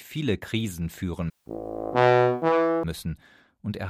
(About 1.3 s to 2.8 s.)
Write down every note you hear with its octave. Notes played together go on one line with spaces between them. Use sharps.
A1
B2
E3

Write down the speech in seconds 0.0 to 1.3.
viele Krisen führen